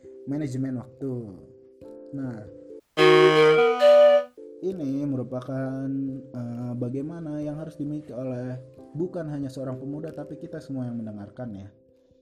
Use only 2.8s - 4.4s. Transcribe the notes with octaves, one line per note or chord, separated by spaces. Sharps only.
D#3 F#4
A#4
B3
D5